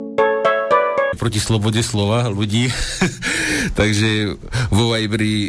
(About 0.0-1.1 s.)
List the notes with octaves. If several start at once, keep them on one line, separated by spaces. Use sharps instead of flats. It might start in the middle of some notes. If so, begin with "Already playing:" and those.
Already playing: A3 C#4
A4 C#5
C#5 E5
B4 D5
C#5